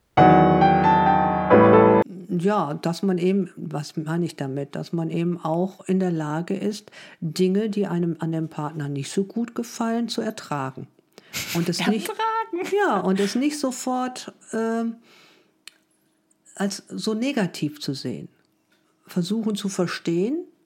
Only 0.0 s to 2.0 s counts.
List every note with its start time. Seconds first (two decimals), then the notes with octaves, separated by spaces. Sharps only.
0.17 E2 D#3 F#3 F#5
0.61 G5
0.84 A5
1.06 G5
1.50 A1 A2 G3 B4
1.73 A4